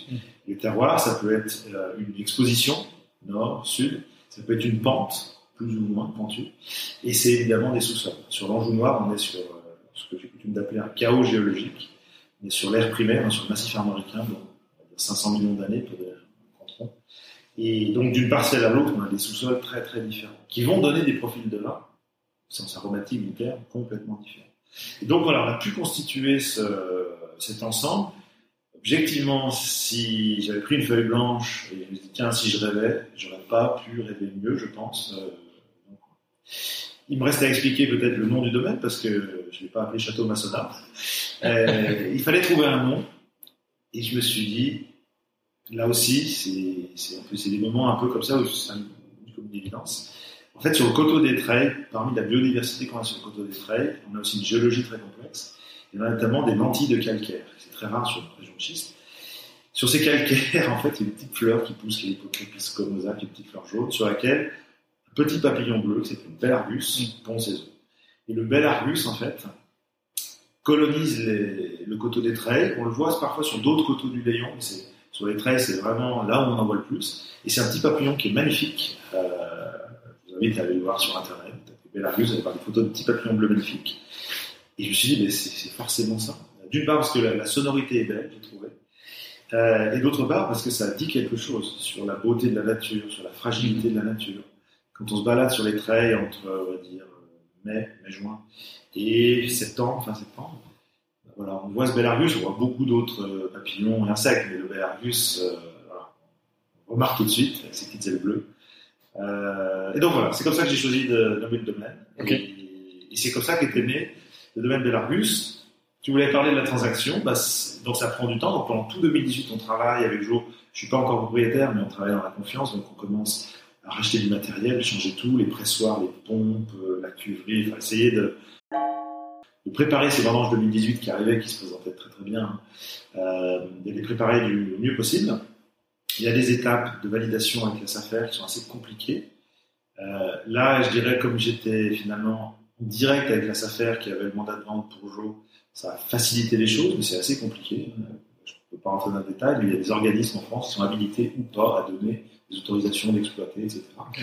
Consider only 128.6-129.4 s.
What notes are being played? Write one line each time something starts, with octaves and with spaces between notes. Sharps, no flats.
D#4 C#5 F5 G#5 C#6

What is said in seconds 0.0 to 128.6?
Mm. Le terroir, ça peut être euh, une exposition, nord, sud, ça peut être une pente, plus ou moins pentue, et c'est évidemment des sous-sols. Sur l'Anjou noir, on est sur euh, ce que j'ai coutume d'appeler un chaos géologique, mais sur l'air primaire, hein, sur le massif armoricain, donc on va dire 500 millions d'années, peut-être, comprend. Et donc d'une parcelle à l'autre, on a des sous-sols très très différents, qui vont donner des profils de vin, sens aromatique du terme, complètement différents. Et donc voilà, on a pu constituer ce, cet ensemble. Objectivement, si j'avais pris une feuille blanche et je me dis tiens, si je rêvais, j'aurais pas pu rêver mieux, je pense. Euh, il me reste à expliquer peut-être le nom du domaine parce que je l'ai pas appelé Château Massonat. Euh, il fallait trouver un nom et je me suis dit là aussi, c'est un peu c'est des moments un peu comme ça où c'est comme une évidence. En fait, sur le coteau des Treilles, parmi la biodiversité qu'on a sur le coteau des Treilles, on a aussi une géologie très complexe. Il y en a notamment des lentilles de calcaire. C'est très rare sur la région de schiste. Sur ces calcaires, en fait, il y a une petite fleur qui pousse, qui est l'hypocrépis comosa, qui est une petite fleur jaune, sur laquelle un petit papillon bleu, qui s'appelle belle argus, pond ses œufs. Et le bel argus, en fait, colonise les- le coteau des Treilles. On le voit parfois sur d'autres coteaux du mais c'est- sur les Treilles, c'est vraiment là où on en voit le plus. Et c'est un petit papillon qui est magnifique. Euh, je vous invite à aller le voir sur Internet. Tapez Belarus, vous allez voir des photos de petits papillons bleus magnifiques. Et je me suis dit, c'est forcément ça. D'une part, parce que la, sonorité est belle, j'ai trouvé. Euh, et d'autre part, parce que ça dit quelque chose sur la beauté de la nature, sur la fragilité de la nature. Quand on se balade sur les treilles entre, on va dire, mai, mai-juin, et septembre, fin septembre, voilà, on voit ce bel argus, on voit beaucoup d'autres euh, papillons et insectes, mais le bel argus, euh, voilà, on remarque tout de suite, avec ses petites ailes bleues. Euh, et donc voilà, c'est comme ça que j'ai choisi de nommer le domaine. Et, et c'est comme ça qu'était né le domaine de l'Argus. Tu voulais parler de la transaction, bah, donc ça prend du temps. Donc pendant tout 2018, on travaille avec Jo. Je suis pas encore propriétaire, mais on travaille dans la confiance, donc on commence à racheter du matériel, changer tout, les pressoirs, les pompes, la cuverie, enfin essayer de,